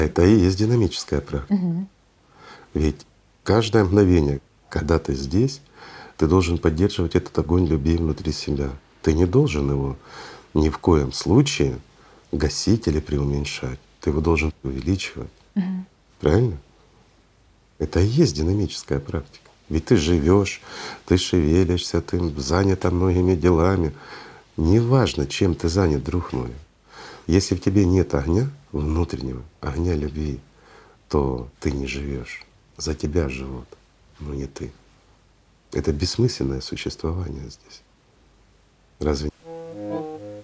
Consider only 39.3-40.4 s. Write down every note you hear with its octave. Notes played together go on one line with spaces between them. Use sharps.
E3
G#2
D#3 E3 E4
G#2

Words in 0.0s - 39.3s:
это и есть динамическая практика. Угу. Ведь каждое мгновение, когда ты здесь, ты должен поддерживать этот огонь любви внутри себя. Ты не должен его ни в коем случае гасить или преуменьшать. Ты его должен увеличивать. Угу. Правильно? Это и есть динамическая практика. Ведь ты живешь, ты шевелишься, ты занят многими делами. Неважно, чем ты занят, друг мой. Если в тебе нет огня внутреннего, огня любви, то ты не живешь. За тебя живут, но не ты. Это бессмысленное существование здесь. Разве